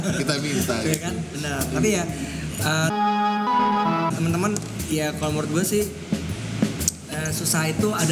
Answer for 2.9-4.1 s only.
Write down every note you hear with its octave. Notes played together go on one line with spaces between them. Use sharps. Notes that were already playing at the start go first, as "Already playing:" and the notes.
Already playing: G#3
B3
G#3
G#3
E3